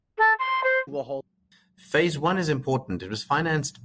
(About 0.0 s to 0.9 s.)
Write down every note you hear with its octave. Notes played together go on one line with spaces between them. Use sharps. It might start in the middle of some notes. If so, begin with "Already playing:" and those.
A4
C6
C5